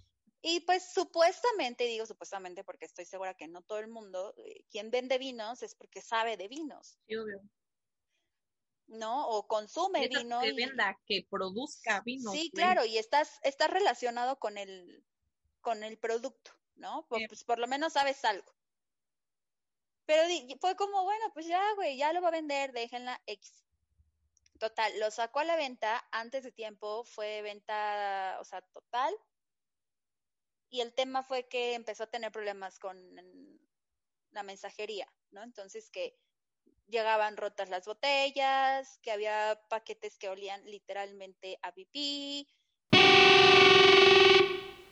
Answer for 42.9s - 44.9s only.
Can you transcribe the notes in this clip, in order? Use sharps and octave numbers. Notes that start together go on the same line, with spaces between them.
F#4 G4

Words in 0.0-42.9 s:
Y pues supuestamente, digo supuestamente porque estoy segura que no todo el mundo, eh, quien vende vinos es porque sabe de vinos, Sí, obvio. ¿no? O consume vino. que y- venda, que produzca vino. Sí, claro, y estás, estás relacionado con el, con el producto, ¿no? Pues por lo menos sabes algo. Pero di- fue como, bueno, pues ya, güey, ya lo va a vender, déjenla X. Total, lo sacó a la venta antes de tiempo, fue venta, o sea, total. Y el tema fue que empezó a tener problemas con la mensajería, ¿no? Entonces que llegaban rotas las botellas, que había paquetes que olían literalmente a pipí,